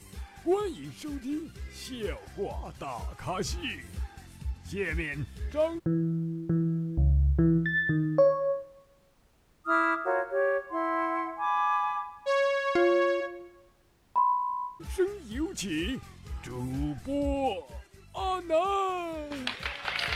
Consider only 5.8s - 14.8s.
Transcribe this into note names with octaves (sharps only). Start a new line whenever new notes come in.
E3
E3
C#2
E3
A6
D#3
C#5
E4 D6 D#6 F6
F4 F#4 A#4 C#5
G4 C#5
E4 F#5 C6
G#5 B5 D6
C#5
F4
B5 C6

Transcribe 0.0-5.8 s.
欢迎收听笑话大咖秀。下面掌